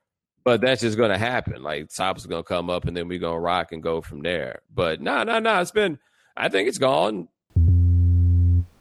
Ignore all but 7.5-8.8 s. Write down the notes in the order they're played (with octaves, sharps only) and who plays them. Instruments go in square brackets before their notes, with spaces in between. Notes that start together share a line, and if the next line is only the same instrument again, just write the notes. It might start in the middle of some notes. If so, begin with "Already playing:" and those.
[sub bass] E2
F2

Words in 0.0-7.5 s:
but that's just going to happen. Like top's are going to come up, and then we're going to rock and go from there. But no, no, no. It's been. I think it's gone